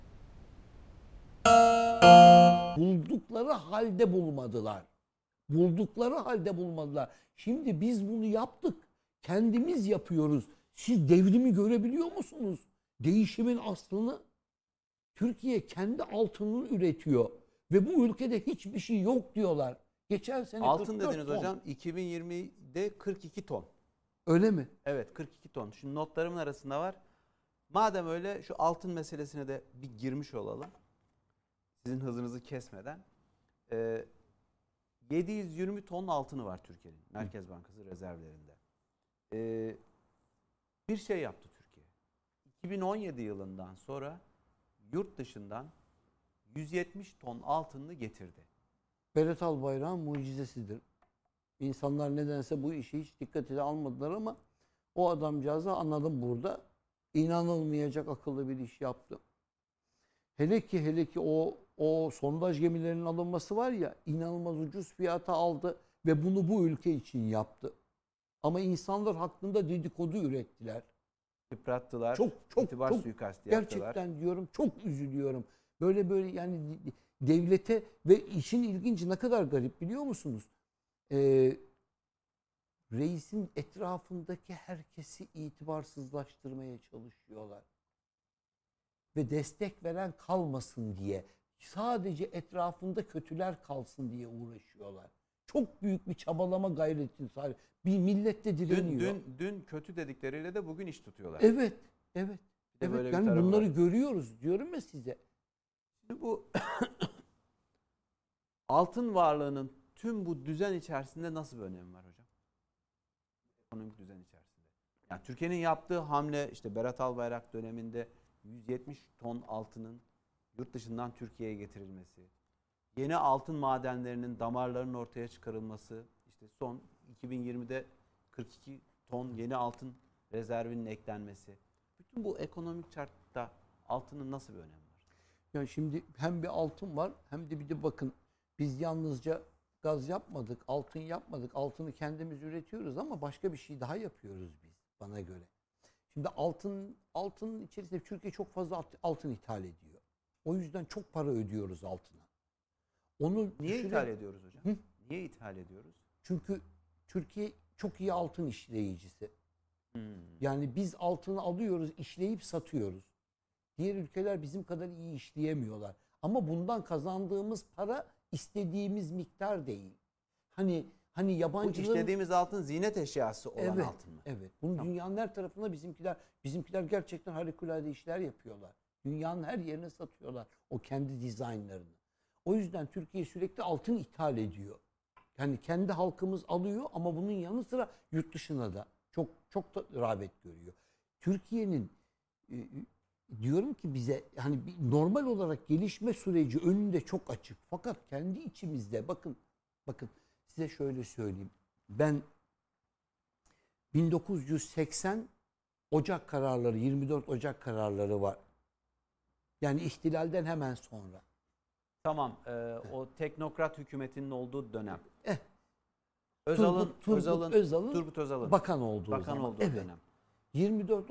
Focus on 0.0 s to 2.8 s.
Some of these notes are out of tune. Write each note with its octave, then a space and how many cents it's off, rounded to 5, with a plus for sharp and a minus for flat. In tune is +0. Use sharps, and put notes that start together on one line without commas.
A#3 -10 E5 +10
F3 +0 A#3 +0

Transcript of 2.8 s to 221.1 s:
buldukları halde bulmadılar. Buldukları halde bulmadılar. Şimdi biz bunu yaptık. Kendimiz yapıyoruz. Siz devrimi görebiliyor musunuz? Değişimin aslını Türkiye kendi altınını üretiyor. Ve bu ülkede hiçbir şey yok diyorlar. Geçen sene Altın 44 dediniz ton. hocam 2020'de 42 ton. Öyle mi? Evet 42 ton. Şimdi notlarımın arasında var. Madem öyle şu altın meselesine de bir girmiş olalım. Sizin hızınızı kesmeden. Ee, 720 ton altını var Türkiye'nin. Merkez Bankası rezervlerinde. Ee, bir şey yaptı Türkiye. 2017 yılından sonra yurt dışından 170 ton altınını getirdi. Berat Albayrak'ın mucizesidir. İnsanlar nedense bu işi hiç dikkate almadılar ama o adamcağızı anladım burada. İnanılmayacak akıllı bir iş yaptı. Hele ki hele ki o o sondaj gemilerinin alınması var ya inanılmaz ucuz fiyata aldı ve bunu bu ülke için yaptı. Ama insanlar hakkında dedikodu ürettiler. Yıprattılar. Çok çok itibar çok suikastı yaptılar. gerçekten diyorum çok üzülüyorum. Böyle böyle yani devlete ve işin ilginci ne kadar garip biliyor musunuz? Ee, reisin etrafındaki herkesi itibarsızlaştırmaya çalışıyorlar. Ve destek veren kalmasın diye sadece etrafında kötüler kalsın diye uğraşıyorlar. Çok büyük bir çabalama gayretin sahibi. Bir millet de Dün, direniyor. dün, dün kötü dedikleriyle de bugün iş tutuyorlar. Evet, evet. Evet, böyle yani bunları var. görüyoruz diyorum ya size. Şimdi bu altın varlığının tüm bu düzen içerisinde nasıl bir önemi var hocam? Ekonomik düzen içerisinde. Yani Türkiye'nin yaptığı hamle işte Berat Albayrak döneminde 170 ton altının yurt dışından Türkiye'ye getirilmesi, yeni altın madenlerinin damarlarının ortaya çıkarılması, işte son 2020'de 42 ton yeni altın rezervinin eklenmesi. Bütün bu ekonomik çarkta altının nasıl bir önemi var? Yani şimdi hem bir altın var hem de bir de bakın biz yalnızca gaz yapmadık, altın yapmadık. Altını kendimiz üretiyoruz ama başka bir şey daha yapıyoruz biz bana göre. Şimdi altın altının içerisinde Türkiye çok fazla alt- altın ithal ediyor. O yüzden çok para ödüyoruz altına. Onu Niye düşüre- ithal ediyoruz hocam? Hı? Niye ithal ediyoruz? Çünkü Türkiye çok iyi altın işleyicisi. Hmm. Yani biz altını alıyoruz, işleyip satıyoruz. Diğer ülkeler bizim kadar iyi işleyemiyorlar. Ama bundan kazandığımız para istediğimiz miktar değil. Hani hani Bu yabancıların işlediğimiz altın ziynet eşyası olan evet, altın mı? Evet. Bunu dünyanın her tarafında bizimkiler bizimkiler gerçekten harikulade işler yapıyorlar. Dünyanın her yerine satıyorlar o kendi dizaynlarını. O yüzden Türkiye sürekli altın ithal ediyor. Yani kendi halkımız alıyor ama bunun yanı sıra yurt dışına da çok çok da rağbet görüyor. Türkiye'nin e, diyorum ki bize hani normal olarak gelişme süreci önünde çok açık. Fakat kendi içimizde bakın bakın size şöyle söyleyeyim. Ben 1980 Ocak kararları 24 Ocak kararları var. Yani ihtilalden hemen sonra. Tamam. e, o teknokrat hükümetinin olduğu dönem. Eh, Özal'ın Turgut- Turgut Özal'ın Özal'ın Turgut Özal'ın bakan olduğu bakan zaman. olduğu evet. dönem. 24